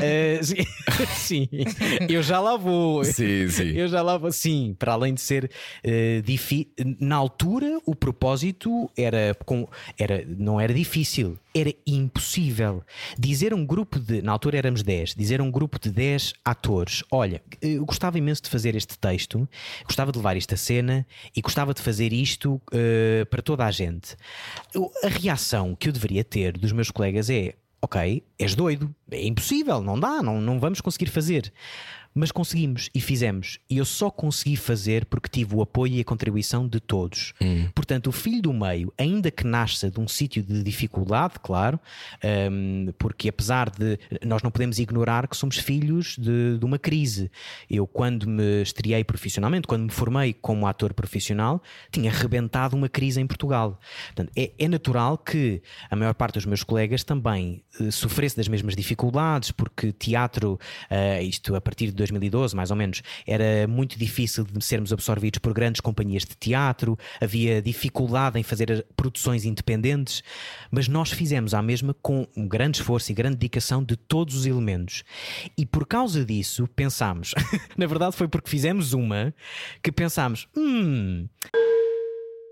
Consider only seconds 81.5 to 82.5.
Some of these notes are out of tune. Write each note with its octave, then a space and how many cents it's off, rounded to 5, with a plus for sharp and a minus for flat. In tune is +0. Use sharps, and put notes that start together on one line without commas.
A#4 -35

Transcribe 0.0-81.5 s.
Sim, sim, eu já lá vou. sim, sim. Eu já lá vou, sim, para além de ser difícil. Na altura, o propósito era, com, era. Não era difícil, era impossível. Dizer um grupo de. Na altura éramos 10, dizer um grupo de 10 atores: olha, eu gostava imenso de fazer este texto, gostava de levar isto a cena e gostava de fazer isto eh, para toda a gente. Eu- a reação que eu deveria ter dos meus colegas é: ok, és doido, é impossível, não dá, não, não vamos conseguir fazer. Mas conseguimos e fizemos. E eu só consegui fazer porque tive o apoio e a contribuição de todos. Portanto, o filho do meio, ainda que nasça de um sítio de dificuldade, claro, hum, porque apesar de. Nós não podemos ignorar que somos filhos de, de uma crise. Eu, quando me estreiei profissionalmente, quando me formei como ator profissional, tinha rebentado uma crise em Portugal. Portanto, é, é natural que a maior parte dos meus colegas também eh, sofresse das mesmas dificuldades, porque teatro, eh, isto a partir de 2012, mais ou menos, era muito difícil de sermos absorvidos por grandes companhias de teatro, havia dificuldade em fazer produções independentes, mas nós fizemos a mesma com um grande esforço e grande dedicação de todos os elementos. E por causa disso, pensámos, na verdade foi porque fizemos uma que pensámos, hum,